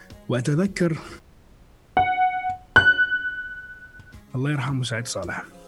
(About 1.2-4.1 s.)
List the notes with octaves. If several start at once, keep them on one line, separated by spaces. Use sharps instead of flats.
F#5
F#6